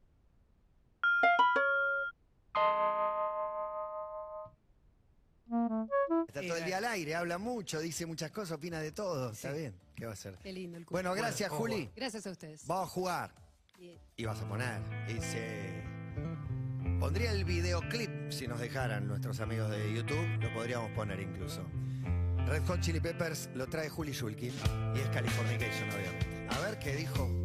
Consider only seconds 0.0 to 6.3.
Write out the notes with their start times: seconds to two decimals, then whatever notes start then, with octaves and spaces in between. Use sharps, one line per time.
1.03 F6
1.23 F5
1.39 B5
1.56 C#5
2.55 D#5 A5 C6 D#6
5.49 A#3
5.69 A3
5.91 C#5
6.10 E4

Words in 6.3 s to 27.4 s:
está Sí, todo el día al aire, habla mucho, dice muchas cosas, opina de todo, está bien, ¿qué va a hacer? Qué lindo el Kun. Bueno, gracias Juli, Gracias a ustedes. vamos a jugar Bien. y vas a poner, dice... Pondría el videoclip si nos dejaran nuestros amigos de YouTube, lo podríamos poner incluso. Red Hot Chili Peppers lo trae Juli Shulkin y es Californication, obviamente. A ver qué dijo